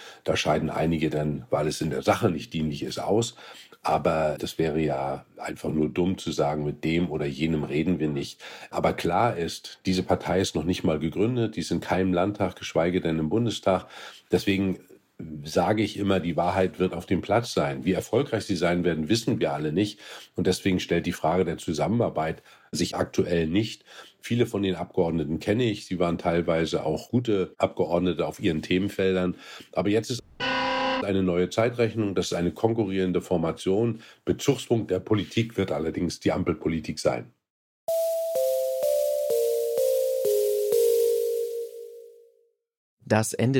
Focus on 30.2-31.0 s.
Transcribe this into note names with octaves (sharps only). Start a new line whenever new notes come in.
C4 B4